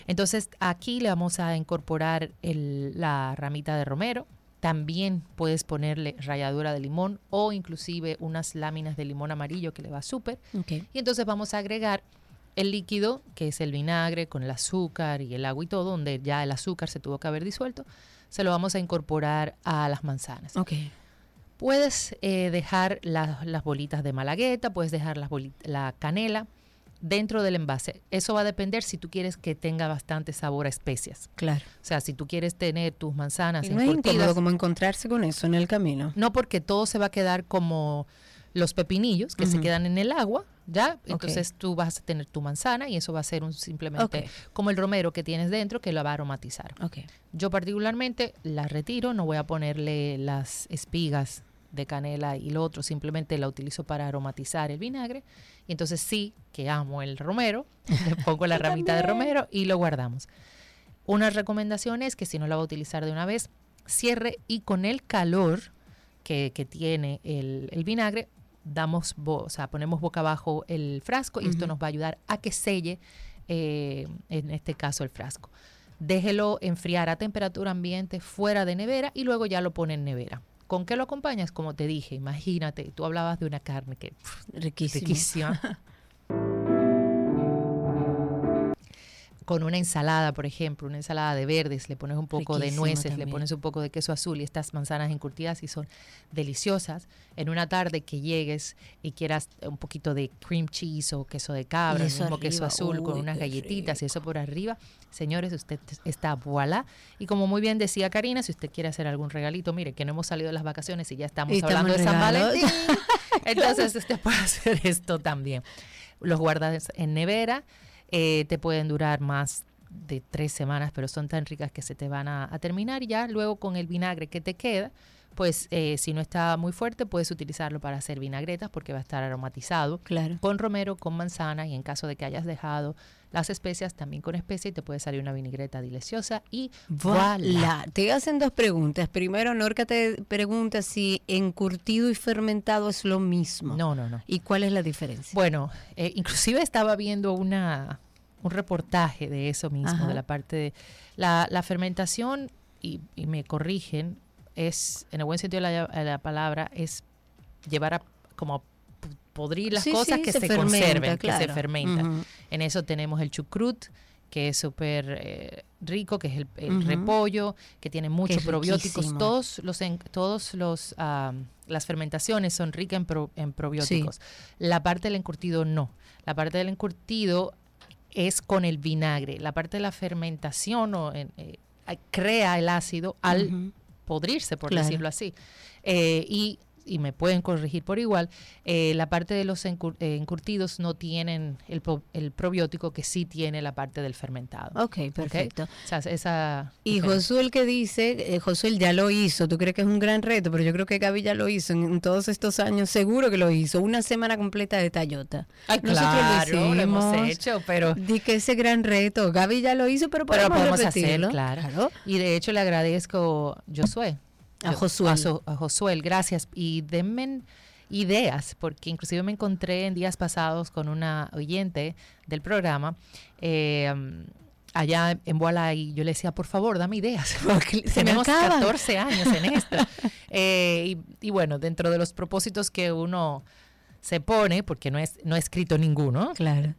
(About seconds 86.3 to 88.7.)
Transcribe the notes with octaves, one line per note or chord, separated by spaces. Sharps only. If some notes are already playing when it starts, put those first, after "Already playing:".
Already playing: A1 A2 G3
B2 G3 B3 E4
E1 D2 D3
F#1 F#2 D3
D2 D3 A3 E4 G4